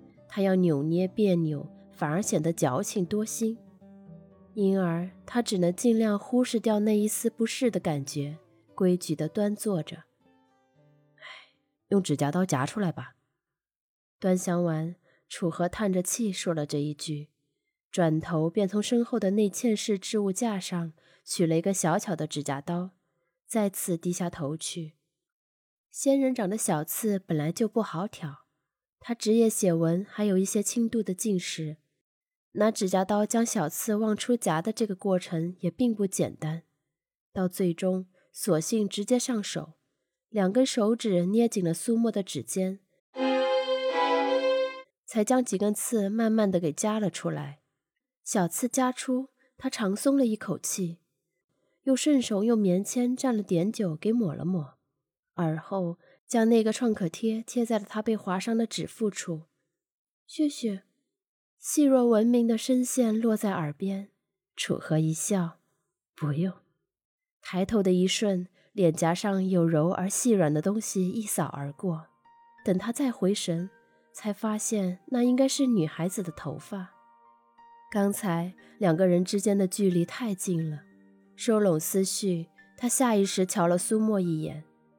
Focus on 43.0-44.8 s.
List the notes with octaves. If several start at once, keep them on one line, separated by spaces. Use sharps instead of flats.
C4 F4 G#4 C5
C#4 E4 G4 B4
C5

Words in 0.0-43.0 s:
他要扭捏别扭，反而显得矫情多心。因而他只能尽量忽视掉那一丝不适的感觉，规矩地端坐着。唉，用指甲刀夹出来吧。端详完，楚河叹着气说了这一句，转头便从身后的内嵌式置物架上取了一个小巧的指甲刀，再次低下头去。仙人掌的小刺本来就不好挑，他职业写文还有一些轻度的近视。拿指甲刀将小刺望出夹的这个过程也并不简单，到最终索性直接上手，两根手指捏紧了苏沫的指尖，